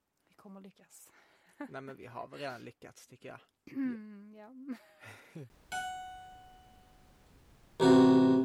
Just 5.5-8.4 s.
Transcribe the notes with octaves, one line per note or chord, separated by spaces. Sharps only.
F#5
A1 C3 F#4